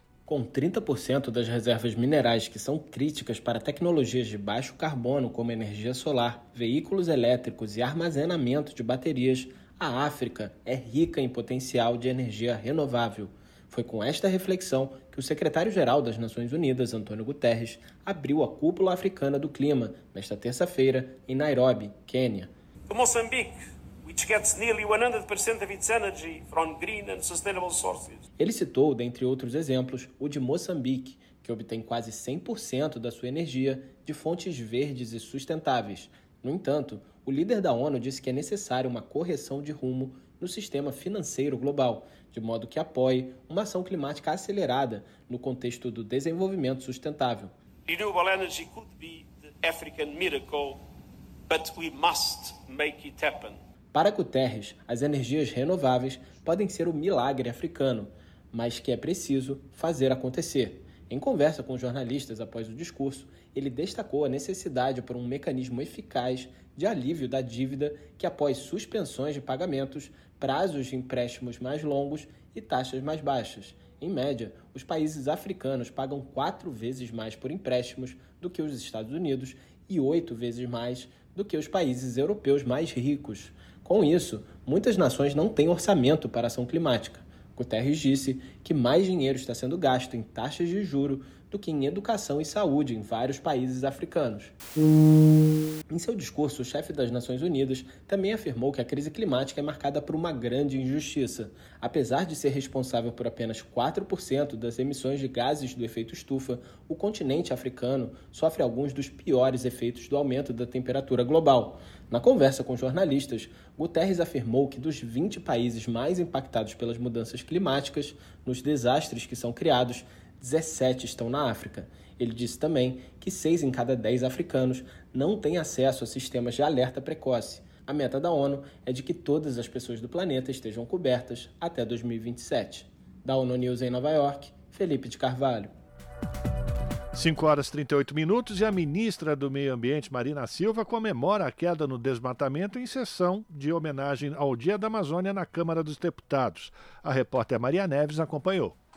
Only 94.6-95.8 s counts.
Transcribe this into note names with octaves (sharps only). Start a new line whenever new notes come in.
D#3